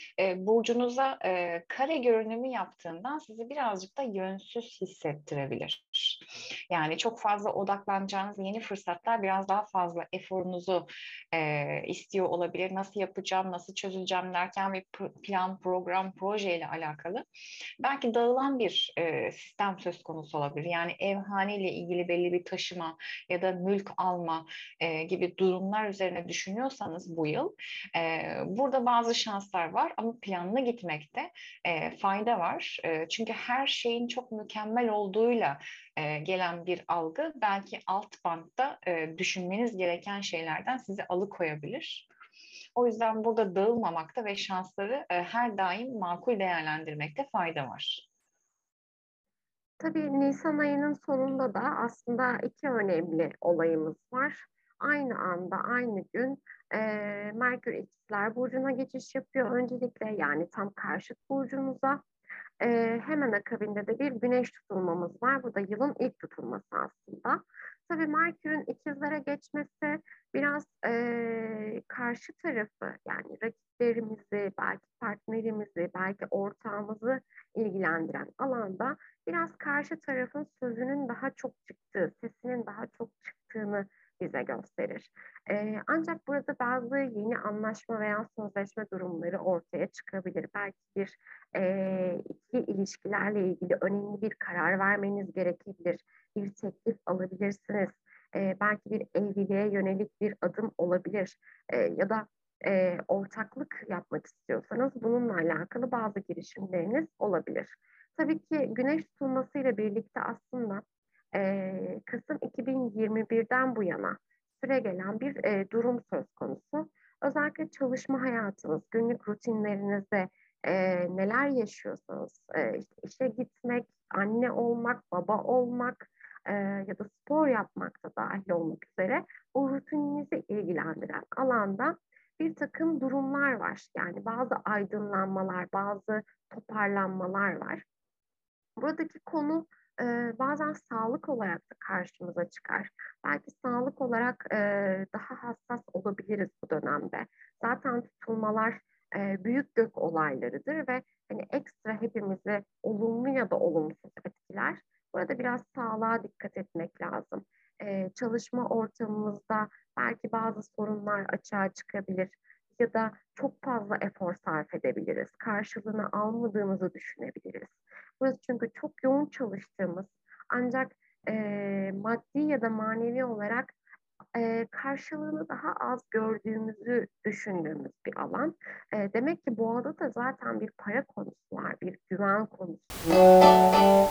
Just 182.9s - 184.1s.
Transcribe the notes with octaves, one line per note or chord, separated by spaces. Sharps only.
E3
F#3 D4 F#4 C#5
A3 D4 A4 D5
G3 A3 D4 A4 D5